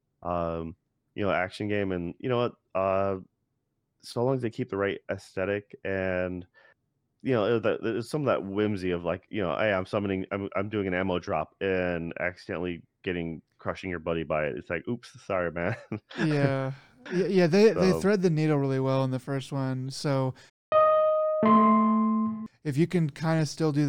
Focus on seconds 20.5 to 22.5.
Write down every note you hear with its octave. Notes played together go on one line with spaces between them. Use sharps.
D#5
A3 C6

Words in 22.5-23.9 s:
if you can kind of still do